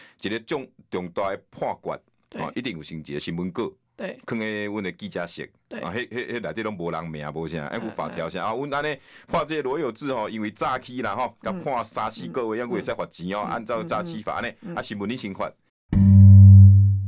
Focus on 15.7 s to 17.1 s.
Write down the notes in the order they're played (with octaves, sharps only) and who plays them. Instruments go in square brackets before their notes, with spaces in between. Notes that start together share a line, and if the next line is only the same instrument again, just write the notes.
[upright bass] G2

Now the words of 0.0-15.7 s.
一个重重大的判决啊，一定有情节新闻稿。对，可能阮的记者室，啊，迄迄迄内底拢无人名，无啥，还有法条啥。啊？阮安尼判这罗有志吼，因为诈欺啦吼，甲判三四个月，抑会使罚钱哦。按照诈欺法安尼，啊，新闻你先发，